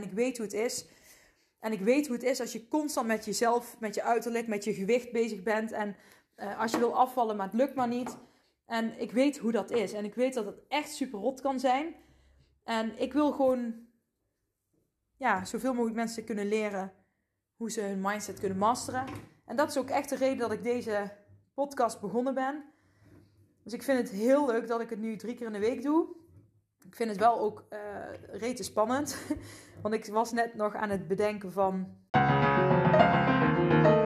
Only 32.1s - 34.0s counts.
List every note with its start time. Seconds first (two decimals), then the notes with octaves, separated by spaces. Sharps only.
32.14 C#2 F#5
32.29 C#3
32.42 C#3
32.57 F#3
32.71 F2
32.85 F2
32.93 D#5
32.99 C#2 F5
33.13 C#2
33.27 C4
33.41 D#2
33.56 F3
33.70 D#2
33.84 A3 D#5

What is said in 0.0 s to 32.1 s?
En ik weet hoe het is. En ik weet hoe het is als je constant met jezelf, met je uiterlijk, met je gewicht bezig bent. En uh, als je wil afvallen, maar het lukt maar niet. En ik weet hoe dat is. En ik weet dat het echt super rot kan zijn. En ik wil gewoon ja, zoveel mogelijk mensen kunnen leren hoe ze hun mindset kunnen masteren. En dat is ook echt de reden dat ik deze podcast begonnen ben. Dus ik vind het heel leuk dat ik het nu drie keer in de week doe. Ik vind het wel ook uh, rete spannend. Want ik was net nog aan het bedenken van...